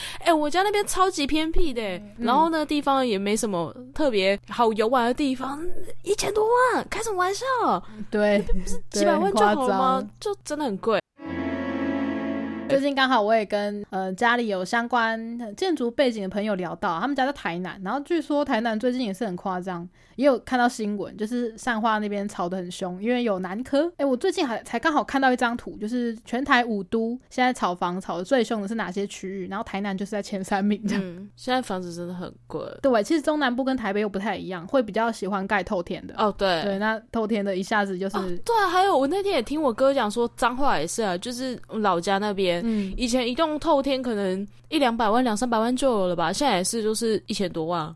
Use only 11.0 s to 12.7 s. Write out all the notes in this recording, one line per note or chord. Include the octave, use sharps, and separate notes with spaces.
F2 A3 A#3 C4 C#4 E4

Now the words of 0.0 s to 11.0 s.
哎，我家那边超级偏僻的，然后那个地方也没什么特别好游玩的地方，一千多万，开什么玩笑？对，不是几百万就好了吗？就真的很贵。